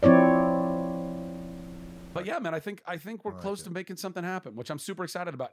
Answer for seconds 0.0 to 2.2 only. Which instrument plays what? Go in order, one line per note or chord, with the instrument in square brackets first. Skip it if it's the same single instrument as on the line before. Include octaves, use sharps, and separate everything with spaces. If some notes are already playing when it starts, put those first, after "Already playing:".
[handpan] F3 C4 E4 C#5 D5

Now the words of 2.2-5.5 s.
but yeah, man, I think I think we're I like close it. to making something happen, which I'm super excited about.